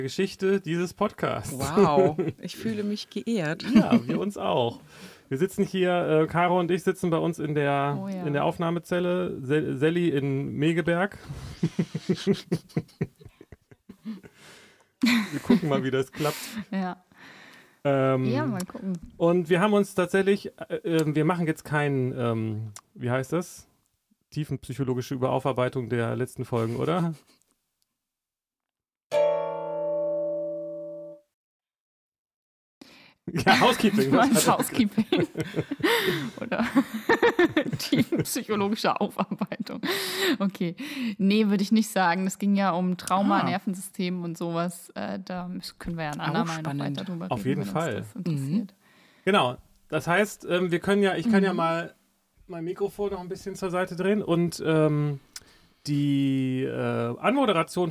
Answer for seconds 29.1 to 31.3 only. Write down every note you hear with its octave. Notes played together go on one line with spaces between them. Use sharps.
E3 D4 A#4 C#5